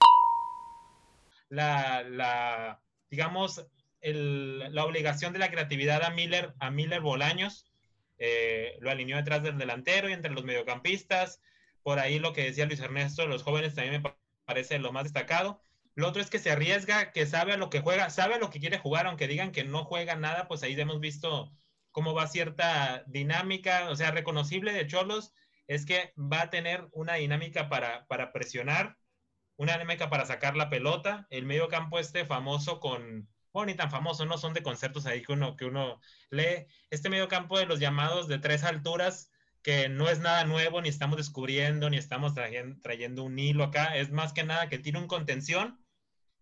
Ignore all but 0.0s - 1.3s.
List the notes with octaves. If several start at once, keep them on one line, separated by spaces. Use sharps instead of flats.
A#5 B5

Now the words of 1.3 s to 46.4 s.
la, la digamos, el, la obligación de la creatividad a Miller, a Miller Bolaños. Eh, lo alineó detrás del delantero y entre los mediocampistas. Por ahí lo que decía Luis Ernesto, los jóvenes también me parece lo más destacado. Lo otro es que se arriesga, que sabe a lo que juega, sabe a lo que quiere jugar, aunque digan que no juega nada, pues ahí hemos visto cómo va cierta dinámica, o sea, reconocible de Cholos es que va a tener una dinámica para, para presionar, una dinámica para sacar la pelota. El medio campo este famoso con, bueno, ni tan famoso, no son de conceptos ahí que uno, que uno lee. Este medio campo de los llamados de tres alturas, que no es nada nuevo, ni estamos descubriendo, ni estamos trayendo, trayendo un hilo acá, es más que nada que tiene un contención